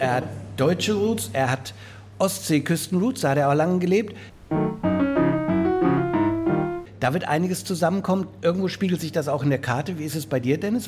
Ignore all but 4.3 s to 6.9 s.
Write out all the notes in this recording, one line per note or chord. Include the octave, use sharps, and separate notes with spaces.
D#3 F#3 A3
F#2 D#4
C#4
C#3 F3 D#4
D#4
F#2 E4
F#4
C#3 F3 F#4
F4
G#2 E4
D#3 G3 F4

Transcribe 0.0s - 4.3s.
Er hat deutsche Roots, er hat Ostseeküsten-Roots, da hat er auch lange gelebt.